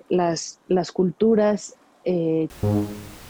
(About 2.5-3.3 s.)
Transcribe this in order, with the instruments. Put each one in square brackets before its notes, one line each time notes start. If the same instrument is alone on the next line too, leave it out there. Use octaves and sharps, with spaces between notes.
[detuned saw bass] G#2